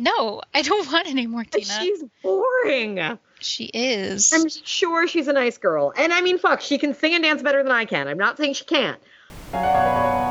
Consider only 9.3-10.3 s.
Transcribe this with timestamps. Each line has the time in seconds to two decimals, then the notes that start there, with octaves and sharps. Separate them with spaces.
9.53 F#3 F5 G#5
9.63 D5 F#5
9.74 B2 C#5 F5
9.86 B4
9.96 B2 C#5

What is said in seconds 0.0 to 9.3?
No, I don't want any more Tina. She's boring. she is. I'm sure she's a nice girl. And I mean, fuck, she can sing and dance better than I can. I'm not saying she can't.